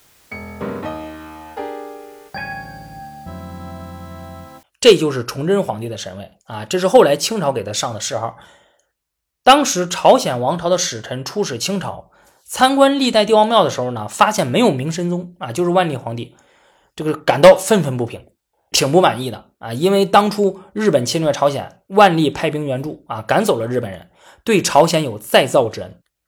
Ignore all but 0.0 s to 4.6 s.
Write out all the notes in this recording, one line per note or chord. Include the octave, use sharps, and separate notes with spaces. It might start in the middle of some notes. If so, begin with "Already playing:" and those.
E1 C#7
G2 C3 F#3 G#3 A#3 B3
D#2 D#5
D4 G4 G#4 A#4
A1 D2 G3 C#5 G5 G#5
F2 F#3 C4 C#4 E4 E5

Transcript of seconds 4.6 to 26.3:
这就是崇祯皇帝的神位啊。这是后来清朝给他上的谥号。当时朝鲜王朝的使臣出使清朝，参观历代帝王庙的时候呢，发现没有明神宗啊，就是万历皇帝，这个感到愤愤不平，挺不满意的啊。因为当初日本侵略朝鲜，万历派兵援助啊，赶走了日本人，对朝鲜有再造之恩，